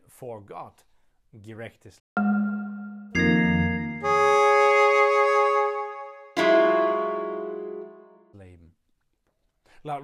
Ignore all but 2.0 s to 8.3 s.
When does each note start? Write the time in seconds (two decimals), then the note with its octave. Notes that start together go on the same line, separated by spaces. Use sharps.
2.17 G#3
3.15 F2 D#3 A#3 G#6 A#6 C7 F7
4.03 G#4 C#5
6.37 F#3 G#3 E4 F4